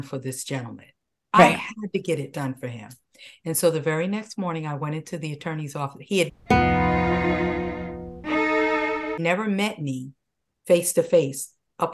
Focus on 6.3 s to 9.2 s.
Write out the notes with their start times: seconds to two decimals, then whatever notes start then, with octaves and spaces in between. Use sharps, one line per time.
6.50 D1 C2 F2 F3 B3 D#4 F4
8.27 D#4 A4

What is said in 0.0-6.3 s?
for this gentleman. Right. I had to get it done for him. And so the very next morning, I went into the attorney's office. He had